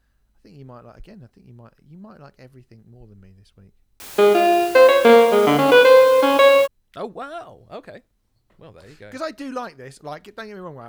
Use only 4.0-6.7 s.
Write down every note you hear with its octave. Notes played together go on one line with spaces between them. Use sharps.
G#3
F4
C5
C#5
A#3
G#3
D3
C#4
B4
C5
C#4
C#5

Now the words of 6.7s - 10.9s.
Oh wow. Okay. Well, there you go. because I do like this. Like, don't get me wrong, right?